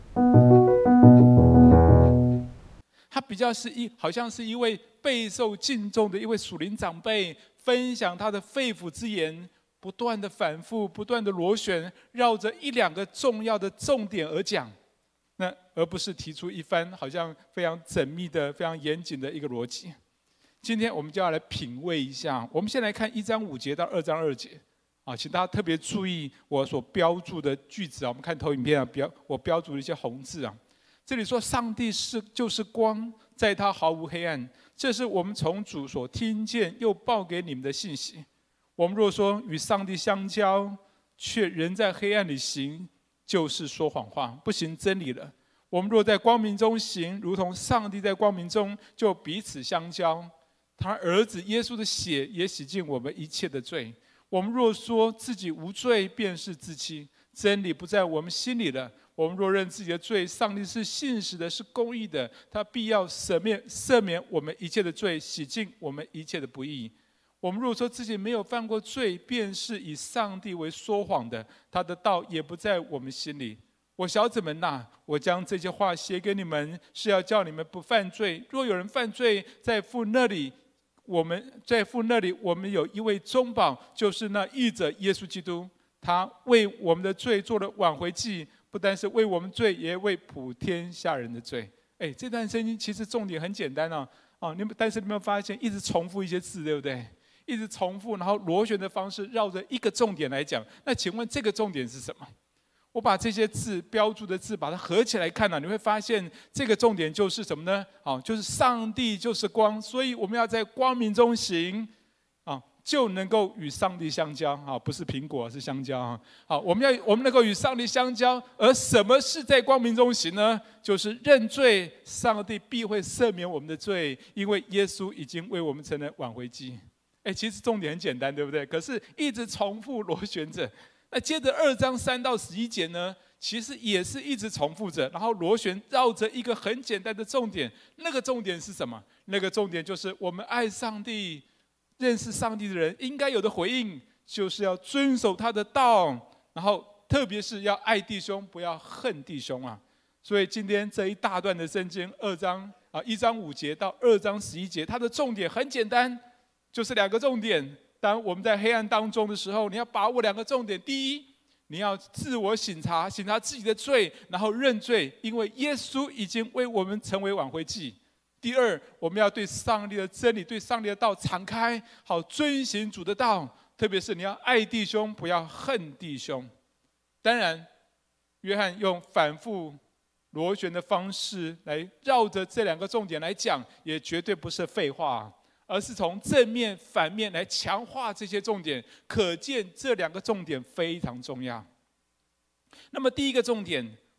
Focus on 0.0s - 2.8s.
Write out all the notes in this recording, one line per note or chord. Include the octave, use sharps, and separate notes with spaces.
B3
B2
F#4
B4
B3
B2
B2
E2
B3
E2
B2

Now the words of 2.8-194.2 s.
他比较是一，好像是一位备受敬重的一位属灵长辈，分享他的肺腑之言，不断的反复，不断的螺旋，绕着一两个重要的重点而讲，那而不是提出一番好像非常缜密的、非常严谨的一个逻辑。今天我们就要来品味一下，我们先来看一章五节到二章二节。啊，请大家特别注意我所标注的句子啊。我们看投影片啊，标我标注了一些红字啊。这里说上帝是就是光，在他毫无黑暗。这是我们从主所听见又报给你们的信息。我们若说与上帝相交，却仍在黑暗里行，就是说谎话，不行真理了。我们若在光明中行，如同上帝在光明中，就彼此相交。他儿子耶稣的血也洗净我们一切的罪。我们若说自己无罪，便是自欺，真理不在我们心里了。我们若认自己的罪，上帝是信实的，是公义的，他必要赦免赦免我们一切的罪，洗净我们一切的不义。我们若说自己没有犯过罪，便是以上帝为说谎的，他的道也不在我们心里。我小子们呐，我将这些话写给你们，是要叫你们不犯罪。若有人犯罪，在父那里。我们在父那里，我们有一位中保，就是那义者耶稣基督。他为我们的罪做了挽回祭，不单是为我们罪，也为普天下人的罪。哎，这段圣经其实重点很简单哦。哦，你们但是你们发现一直重复一些字，对不对？一直重复，然后螺旋的方式绕着一个重点来讲。那请问这个重点是什么？我把这些字标注的字，把它合起来看呢，你会发现这个重点就是什么呢？好，就是上帝就是光，所以我们要在光明中行，啊，就能够与上帝相交。啊，不是苹果，是香蕉啊。好，我们要我们能够与上帝相交，而什么是在光明中行呢？就是认罪，上帝必会赦免我们的罪，因为耶稣已经为我们成了挽回祭。哎，其实重点很简单，对不对？可是一直重复螺旋着。那接着二章三到十一节呢，其实也是一直重复着，然后螺旋绕着一个很简单的重点。那个重点是什么？那个重点就是我们爱上帝、认识上帝的人应该有的回应，就是要遵守他的道，然后特别是要爱弟兄，不要恨弟兄啊。所以今天这一大段的圣经，二章啊一章五节到二章十一节，它的重点很简单，就是两个重点。当我们在黑暗当中的时候，你要把握两个重点：第一，你要自我省察，省察自己的罪，然后认罪，因为耶稣已经为我们成为挽回祭；第二，我们要对上帝的真理、对上帝的道敞开，好遵行主的道。特别是你要爱弟兄，不要恨弟兄。当然，约翰用反复螺旋的方式来绕着这两个重点来讲，也绝对不是废话。而是从正面、反面来强化这些重点，可见这两个重点非常重要。那么第一个重点，